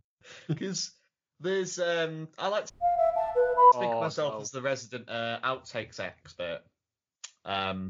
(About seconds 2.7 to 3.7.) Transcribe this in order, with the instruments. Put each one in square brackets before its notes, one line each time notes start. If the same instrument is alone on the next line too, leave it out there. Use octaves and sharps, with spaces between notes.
[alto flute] F5
E5
A5
B4
B5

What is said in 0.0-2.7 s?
because there's um, I like to